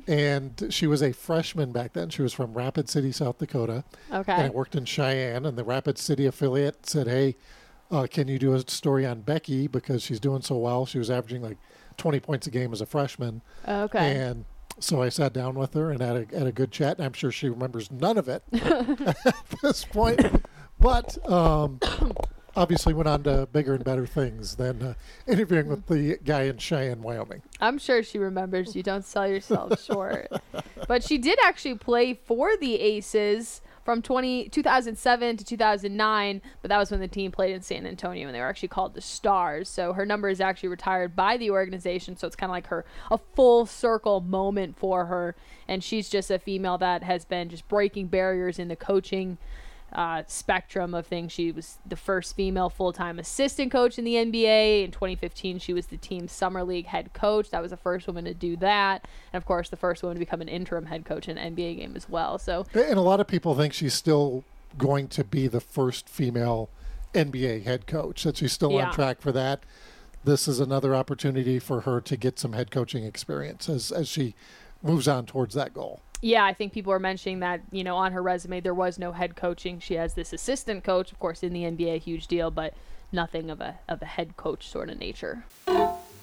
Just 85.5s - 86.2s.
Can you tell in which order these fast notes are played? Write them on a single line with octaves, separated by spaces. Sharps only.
F#4 B5 A#5 F4 A4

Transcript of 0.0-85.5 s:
and she was a freshman back then. She was from Rapid City, South Dakota, Okay. and I worked in Cheyenne. And the Rapid City affiliate said, "Hey, uh, can you do a story on Becky because she's doing so well? She was averaging like 20 points a game as a freshman." Okay. And so I sat down with her and had a, had a good chat. And I'm sure she remembers none of it at this point. But um, obviously went on to bigger and better things than uh, interviewing with the guy in Cheyenne, Wyoming. I'm sure she remembers you. Don't sell yourself short. But she did actually play for the Aces from 20, 2007 to 2009, but that was when the team played in San Antonio and they were actually called the Stars. So her number is actually retired by the organization. So it's kind of like her a full circle moment for her. And she's just a female that has been just breaking barriers in the coaching uh, spectrum of things. She was the first female full time assistant coach in the NBA. In 2015, she was the team's summer league head coach. That was the first woman to do that. And of course, the first woman to become an interim head coach in an NBA game as well. So, And a lot of people think she's still going to be the first female NBA head coach, that she's still Yeah. on track for that. This is another opportunity for her to get some head coaching experience as, as she moves on towards that goal. Yeah, I think people are mentioning that, you know, on her resume, there was no head coaching. She has this assistant coach, of course, in the NBA, huge deal, but nothing of a, of a head coach sort of nature.